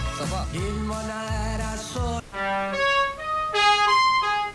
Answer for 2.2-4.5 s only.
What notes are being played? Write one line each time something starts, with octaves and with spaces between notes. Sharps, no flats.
G3
C#5
D#5
G#4
C6
G#4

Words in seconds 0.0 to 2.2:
In one night I saw